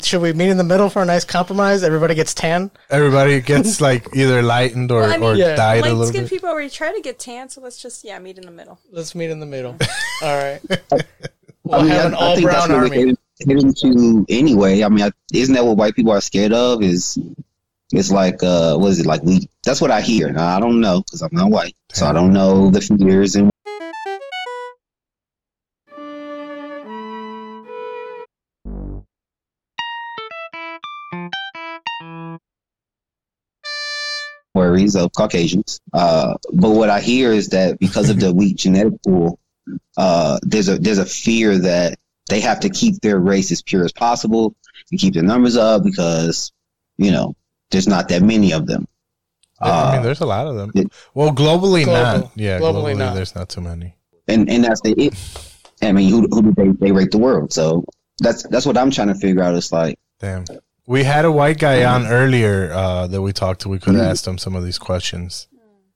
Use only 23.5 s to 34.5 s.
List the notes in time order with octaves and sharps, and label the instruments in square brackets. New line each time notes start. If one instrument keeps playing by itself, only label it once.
[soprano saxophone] G#4
E4
A5
G4
C#5
F#5
B4
[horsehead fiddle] D4 D5
A3 B5
A4 B4
[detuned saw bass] G1
[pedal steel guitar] A#5
A4
E5
E4
D6
F3
G5
E4
A#5
E3
[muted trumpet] D5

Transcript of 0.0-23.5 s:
Should we meet in the middle for a nice compromise? Everybody gets tan. Everybody gets like either lightened or, Well, I mean, or dyed a light little skinned bit. people already try to get tan, so let's just yeah meet in the middle. Let's meet in the middle. All right. I We'll mean, have I, an I all think that's brown what we're army. heading, heading to anyway. I mean, I, isn't that what white people are scared of? Is it's like uh, what is it like? We that's what I hear. Now I don't know because I'm not white, so I don't know the fears and